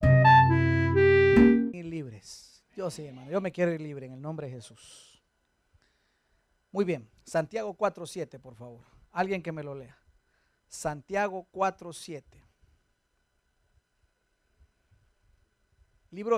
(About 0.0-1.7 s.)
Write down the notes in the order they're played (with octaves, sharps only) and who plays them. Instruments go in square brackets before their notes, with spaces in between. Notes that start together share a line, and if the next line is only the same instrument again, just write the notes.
[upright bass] F#2 C3 [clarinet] D#5
[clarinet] A5
E4
G4
[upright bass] A#3 C#4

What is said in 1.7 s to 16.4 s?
ir libres? Yo sí, hermano. Yo me quiero ir libre en el nombre de Jesús. Muy bien. Santiago 4.7, por favor. Alguien que me lo lea. Santiago 4.7. Libro